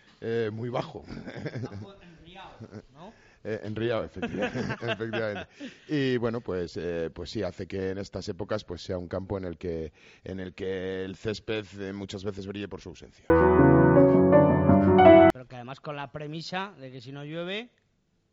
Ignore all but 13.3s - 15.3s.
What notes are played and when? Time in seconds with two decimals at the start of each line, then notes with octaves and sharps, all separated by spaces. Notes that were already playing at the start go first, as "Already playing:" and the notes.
Already playing: E2 B3 B4
13.41 F#3
13.59 C#3
13.78 F#3
13.95 F#3 C#4 C#5
14.14 F#2
14.32 D3 D4 D5
14.50 F#2
14.69 G2
14.87 F#3
14.98 F#5
15.05 E4 E5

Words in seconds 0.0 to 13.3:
eh, muy bajo. ¿no? Eh, en Río, efectivamente. Y bueno, pues, eh, pues sí, hace que en estas épocas pues sea un campo en el que, en el, que el césped eh, muchas veces brille por su ausencia.